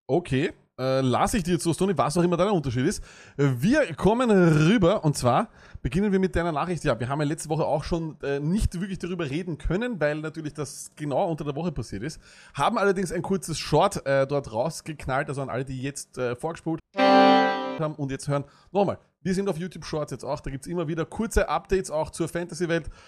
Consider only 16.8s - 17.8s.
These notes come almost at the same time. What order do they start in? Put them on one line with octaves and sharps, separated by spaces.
G3 C4 D3